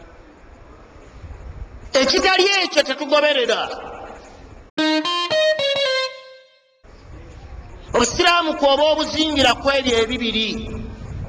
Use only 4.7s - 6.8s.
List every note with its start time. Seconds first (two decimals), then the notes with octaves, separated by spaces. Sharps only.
4.78 D#4
5.05 F4
5.32 D#5
5.59 C#5
5.76 C#5
5.85 C5